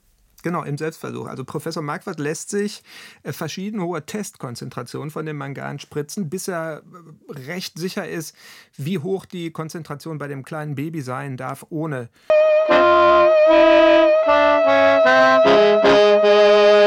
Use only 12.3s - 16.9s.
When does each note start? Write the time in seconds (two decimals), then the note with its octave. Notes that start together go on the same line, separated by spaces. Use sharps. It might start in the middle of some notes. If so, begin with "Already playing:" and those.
Already playing: D#5
12.70 C4 D4 F4 D#5
13.49 E4
14.27 D4 E5
14.67 C#4
15.06 C4
15.45 C#3 F3 G#3
15.84 C#3 F3 G#3 D#5
16.24 G#3